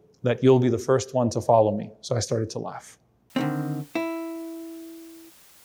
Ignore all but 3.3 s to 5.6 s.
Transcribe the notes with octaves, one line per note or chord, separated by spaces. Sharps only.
D3 D#3 C4
E4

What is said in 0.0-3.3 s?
that you'll be the first one to follow me. So I started to laugh.